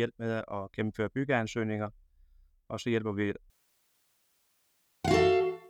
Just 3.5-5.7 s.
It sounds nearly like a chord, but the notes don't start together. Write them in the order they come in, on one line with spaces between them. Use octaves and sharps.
F#5 F5 F#4 A4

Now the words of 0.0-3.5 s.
hjælpe med at gennemføre byggeansøgninger. Og så hjælper vi